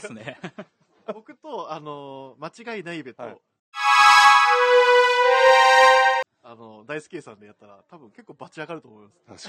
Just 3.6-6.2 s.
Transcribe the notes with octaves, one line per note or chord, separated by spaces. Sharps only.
G#5 B5 C#6 D#6 E6 G#6
B4
C5 G5 A#5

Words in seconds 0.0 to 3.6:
そうっすね。僕と、あの、間違いないべと、はい